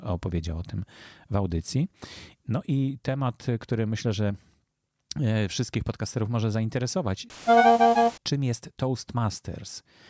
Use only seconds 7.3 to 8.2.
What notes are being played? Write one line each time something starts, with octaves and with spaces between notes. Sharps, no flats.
A#3 F5
F#5
A#3 G5
A#3 G5
A#3 G#5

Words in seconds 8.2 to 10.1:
Czym jest Toastmasters?